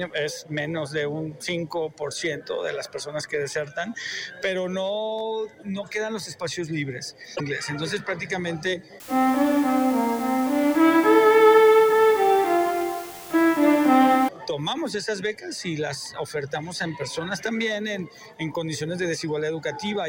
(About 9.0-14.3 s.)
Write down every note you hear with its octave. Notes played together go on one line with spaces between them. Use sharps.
C4
D4
C4
A#3
C4
D4
E4
A4
A4
G4
F4
E4
D4
C4